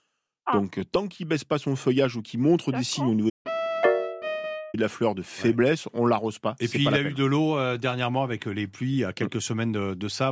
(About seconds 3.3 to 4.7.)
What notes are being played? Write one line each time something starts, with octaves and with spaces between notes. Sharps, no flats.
E5
F#4 A#4 D5 F5
D#5